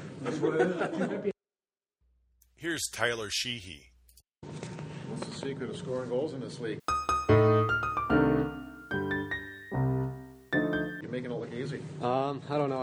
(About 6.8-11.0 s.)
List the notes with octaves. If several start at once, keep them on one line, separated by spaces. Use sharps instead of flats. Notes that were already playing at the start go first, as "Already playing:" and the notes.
D#6
D#6
A2 A3 D#4
F6
D#6
D6
C2 C3 D#3 A3 D4 F6
G2 D3 G3 G6
A6
A#6
C2 C3 G3
D3 F3 A3 D#4 A6
G6